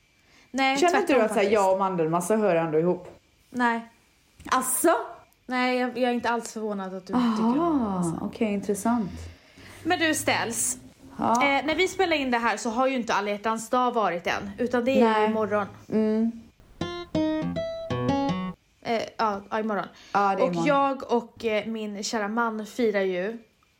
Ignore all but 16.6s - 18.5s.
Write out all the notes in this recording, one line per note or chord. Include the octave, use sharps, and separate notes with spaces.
F4
D#4
F2
E5
B2
C#4
F#3